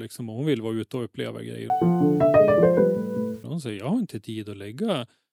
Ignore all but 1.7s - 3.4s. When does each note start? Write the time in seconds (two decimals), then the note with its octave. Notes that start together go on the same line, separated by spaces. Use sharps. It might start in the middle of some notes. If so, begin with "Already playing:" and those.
Already playing: F#5
1.81 F3
2.00 D3
2.20 D3 E5
2.34 D#5
2.39 G#3
2.48 D5
2.58 F3
2.63 C5
2.77 G3 B4
2.96 A2
3.16 A2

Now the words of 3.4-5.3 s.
Hon säger, jag har inte tid att lägga,